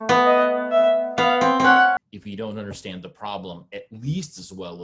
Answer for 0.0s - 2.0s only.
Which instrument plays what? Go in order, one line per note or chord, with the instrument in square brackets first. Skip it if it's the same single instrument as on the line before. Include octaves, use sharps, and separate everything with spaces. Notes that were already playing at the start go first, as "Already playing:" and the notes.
Already playing: [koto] A3
B3
[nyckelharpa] D#5
E5
[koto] B3 [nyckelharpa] F5
[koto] C4
[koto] C4 C#4 [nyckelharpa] F#5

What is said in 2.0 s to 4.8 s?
if you don't understand the problem at least as well